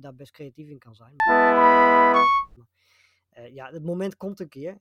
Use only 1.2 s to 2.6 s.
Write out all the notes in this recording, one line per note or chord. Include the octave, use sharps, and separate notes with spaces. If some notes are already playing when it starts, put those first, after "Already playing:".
Already playing: A5
G#3 B3 E4
B5
C#6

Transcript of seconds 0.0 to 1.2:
daar best creatief in kan zijn.